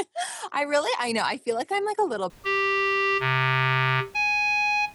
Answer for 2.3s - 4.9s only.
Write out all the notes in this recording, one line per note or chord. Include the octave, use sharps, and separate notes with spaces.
G4
C3
G#5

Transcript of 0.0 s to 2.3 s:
I really, I know. I feel like I'm like a little